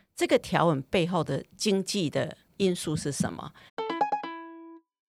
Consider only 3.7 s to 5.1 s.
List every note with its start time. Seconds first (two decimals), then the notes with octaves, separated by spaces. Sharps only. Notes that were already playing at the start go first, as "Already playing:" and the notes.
3.78 A4
3.90 E4
4.01 G#5
4.12 G#5
4.23 E4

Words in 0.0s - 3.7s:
这个条文背后的经济的因素是什么，